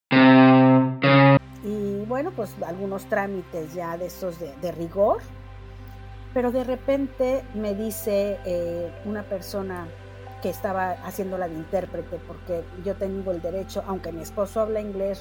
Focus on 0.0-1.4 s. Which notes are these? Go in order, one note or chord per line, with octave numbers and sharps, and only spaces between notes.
C3
C#3